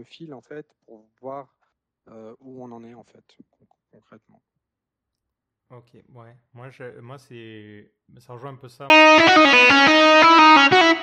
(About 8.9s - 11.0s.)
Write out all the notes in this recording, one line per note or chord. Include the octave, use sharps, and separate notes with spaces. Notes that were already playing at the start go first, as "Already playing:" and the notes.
Already playing: D#4
E4
F#4
D#4
C#4
B3
C#4
D#4
E4
D#4
C#4
F#4
E4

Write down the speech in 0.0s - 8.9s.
fil en fait pour voir euh, où on en est en fait concrètement. Ok, ouais. Moi, moi c'est, ça rejoint un peu ça.